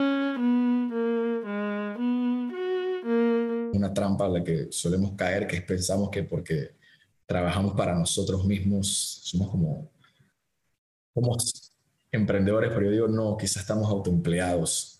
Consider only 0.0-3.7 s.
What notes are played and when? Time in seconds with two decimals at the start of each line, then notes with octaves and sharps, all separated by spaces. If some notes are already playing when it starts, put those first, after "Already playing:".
Already playing: C#4
0.39 B3
0.93 A#3
1.46 G#3
1.99 B3
2.52 F#4
3.06 A#3